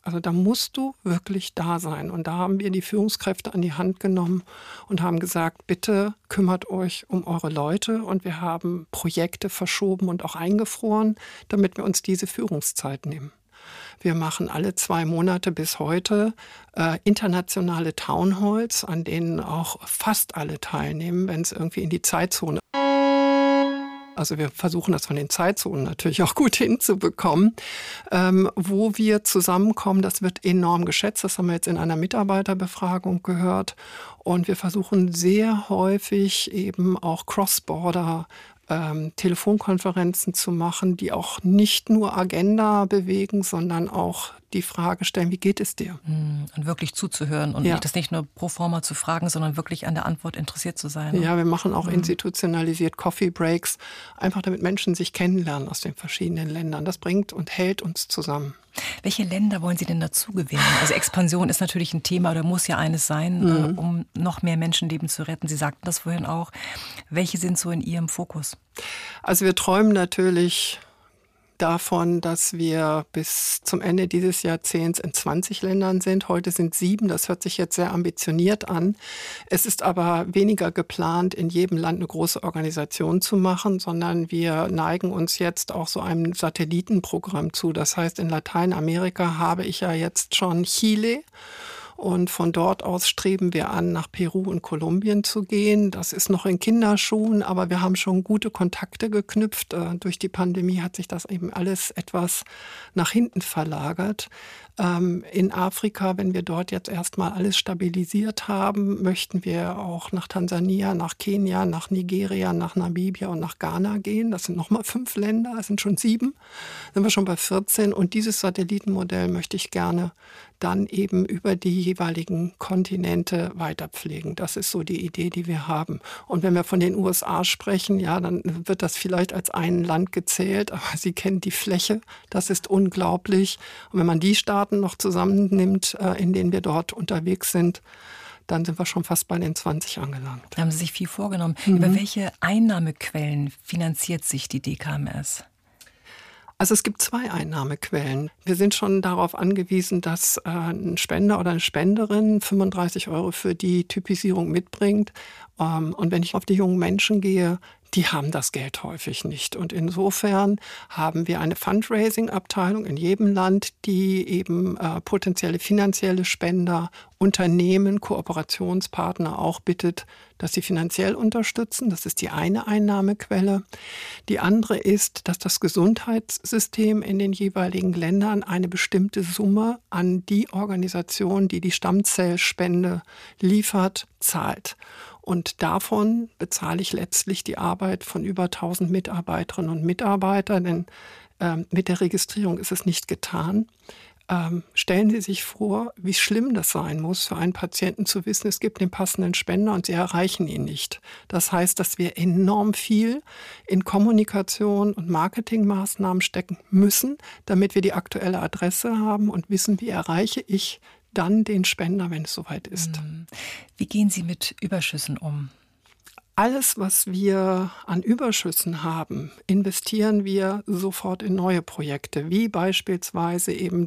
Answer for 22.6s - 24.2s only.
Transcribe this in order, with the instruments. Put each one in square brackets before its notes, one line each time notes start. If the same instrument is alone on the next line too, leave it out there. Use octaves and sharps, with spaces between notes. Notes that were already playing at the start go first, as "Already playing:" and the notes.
[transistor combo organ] C#4 G#5 B5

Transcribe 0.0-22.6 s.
Also da musst du wirklich da sein. Und da haben wir die Führungskräfte an die Hand genommen und haben gesagt, bitte kümmert euch um eure Leute. Und wir haben Projekte verschoben und auch eingefroren, damit wir uns diese Führungszeit nehmen. Wir machen alle zwei Monate bis heute äh, internationale Townhalls, an denen auch fast alle teilnehmen, wenn es irgendwie in die Zeitzone,